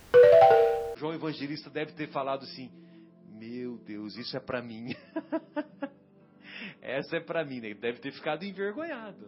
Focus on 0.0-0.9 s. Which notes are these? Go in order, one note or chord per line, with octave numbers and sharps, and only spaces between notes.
B4
D5
E5
G5
A#4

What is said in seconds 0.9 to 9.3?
João Evangelista deve ter falado assim: Meu Deus, isso é para mim. Essa é para mim, né? Ele deve ter ficado envergonhado,